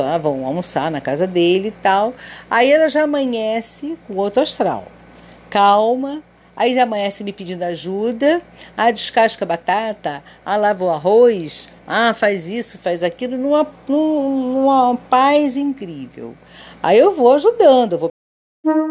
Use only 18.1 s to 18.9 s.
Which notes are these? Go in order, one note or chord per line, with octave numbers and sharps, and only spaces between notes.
D#4